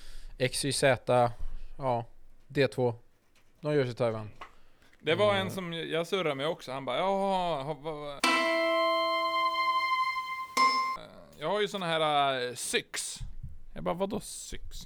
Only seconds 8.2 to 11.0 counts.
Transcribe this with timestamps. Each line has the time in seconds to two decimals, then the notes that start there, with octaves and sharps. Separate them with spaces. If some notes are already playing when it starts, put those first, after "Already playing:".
8.24 E4 C6
10.57 C6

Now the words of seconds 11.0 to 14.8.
jag har ju såna här uh, Syx. Jag bara vadå Syx?